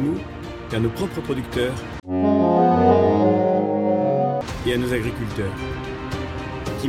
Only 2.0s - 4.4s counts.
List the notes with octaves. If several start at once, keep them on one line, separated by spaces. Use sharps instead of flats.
F#2
G#3
F3
B3
F#2
G#3
G#2
F#3
D#3
G#2
G#2
F#3
C#3
B3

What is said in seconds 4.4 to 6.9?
et à nos agriculteurs, qui